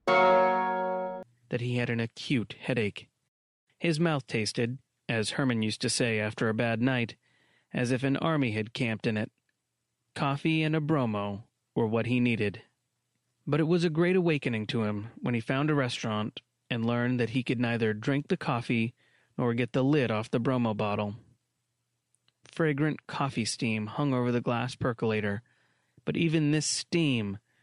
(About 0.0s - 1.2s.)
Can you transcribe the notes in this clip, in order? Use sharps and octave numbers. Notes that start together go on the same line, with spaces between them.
F#3 A#3 C#5